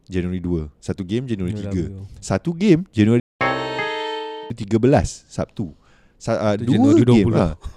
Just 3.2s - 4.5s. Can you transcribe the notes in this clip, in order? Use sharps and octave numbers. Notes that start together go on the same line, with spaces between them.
C2 C4 D#4 A4 C#5
G#4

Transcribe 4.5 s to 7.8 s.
13 Sabtu Sa- uh, Dua Januari game 20. ha.